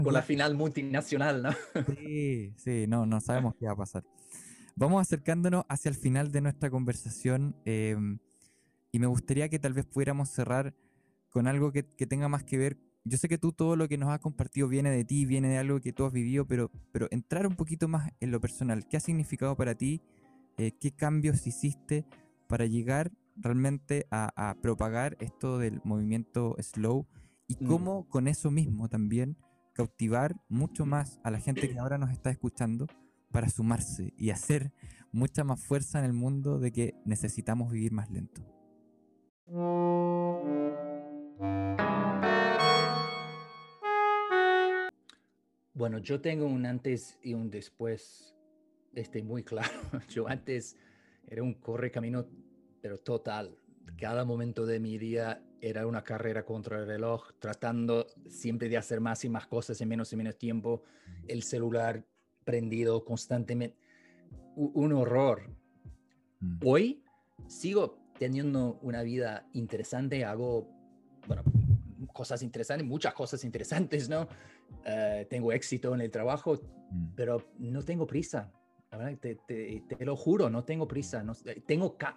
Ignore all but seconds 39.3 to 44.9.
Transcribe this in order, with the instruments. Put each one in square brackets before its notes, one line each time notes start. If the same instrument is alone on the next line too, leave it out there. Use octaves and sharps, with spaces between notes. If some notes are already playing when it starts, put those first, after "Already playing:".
[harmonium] F3
D3
[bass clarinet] G2
[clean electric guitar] C3 E3 G#3 [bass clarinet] G3
[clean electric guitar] A3 [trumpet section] A#3 F#4
[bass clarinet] D#3 [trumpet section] B3 C#6
[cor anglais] G#4
F#4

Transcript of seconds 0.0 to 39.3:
Con la final multinacional, ¿no? Sí, sí, no, no sabemos qué va a pasar. Vamos acercándonos hacia el final de nuestra conversación eh, y me gustaría que tal vez pudiéramos cerrar con algo que, tenga más que ver. Yo sé que tú todo lo que nos has compartido viene de ti, viene de algo que tú has vivido, pero, pero entrar un poquito más en lo personal. ¿Qué ha significado para ti? Eh, ¿Qué cambios hiciste para llegar realmente a, a propagar esto del movimiento slow? Y mm. cómo con eso mismo también cautivar mucho más a la gente que ahora nos está escuchando para sumarse y hacer mucha más fuerza en el mundo de que necesitamos vivir más lento.